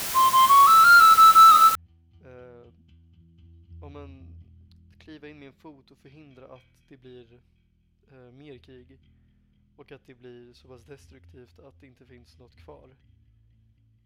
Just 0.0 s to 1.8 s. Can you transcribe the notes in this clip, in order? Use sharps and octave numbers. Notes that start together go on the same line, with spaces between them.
C6
C6
C#6
E6
F6
E6
E6
E6
D#6
E6